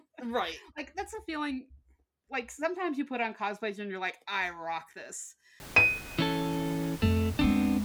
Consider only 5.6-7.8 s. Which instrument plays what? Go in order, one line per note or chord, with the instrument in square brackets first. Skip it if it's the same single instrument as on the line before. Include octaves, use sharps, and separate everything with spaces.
[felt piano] D#7
[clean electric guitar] E3 C#4 A4
[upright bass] F2 [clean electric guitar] A3
[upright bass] E2 G#3 [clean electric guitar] B3 C4 D4